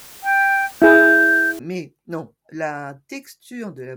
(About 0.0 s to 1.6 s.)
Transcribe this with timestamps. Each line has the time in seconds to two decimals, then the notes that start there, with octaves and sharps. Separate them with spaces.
0.23 G5
0.82 E4 G#4 G6